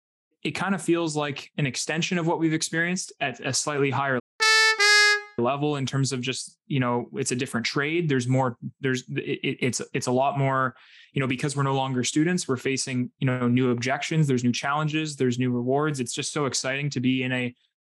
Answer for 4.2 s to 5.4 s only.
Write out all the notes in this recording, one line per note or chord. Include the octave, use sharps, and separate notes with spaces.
A4
G#4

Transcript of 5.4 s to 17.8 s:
level in terms of just you know it's a different trade. There's more there's it, it's it's a lot more you know because we're no longer students we're facing you know new objections there's new challenges there's new rewards. It's just so exciting to be in a